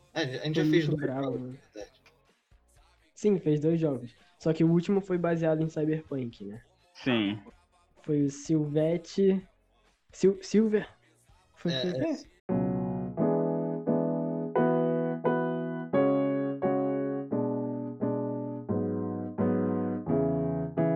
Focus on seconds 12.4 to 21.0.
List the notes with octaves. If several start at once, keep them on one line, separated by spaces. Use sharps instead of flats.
C#2 B2 F#3
E3 G#3 B3 D4 G#4
E3 G#3 B3 D4 G#4
E3 B3 F#4 B4
E3 B3 F#4 B4
C#3 G#3 C#4 F#4 C#5
C#3 G#3 C#4 F#4 C#5
B2 G#3 D4
B2 G#3 D4
G#2 F#3 B3
G#2 F#3 B3
E2 C#3 E3
C#3 E3